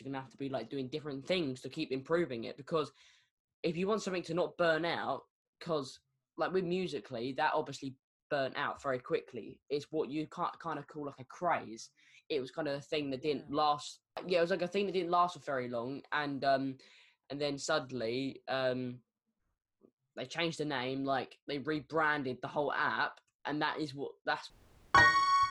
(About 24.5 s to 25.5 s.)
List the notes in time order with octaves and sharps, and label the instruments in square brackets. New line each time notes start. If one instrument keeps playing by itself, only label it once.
[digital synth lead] C#6 [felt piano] F#6 A#6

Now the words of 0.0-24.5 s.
They're going to have to be like doing different things to keep improving it. Because if you want something to not burn out, because like with Musical.ly, that obviously burnt out very quickly. It's what you can't kind of call like a craze. It was kind of a thing that didn't Yeah. last. Yeah, it was like a thing that didn't last for very long, and um, and then suddenly um, they changed the name, like they rebranded the whole app, and that is what that's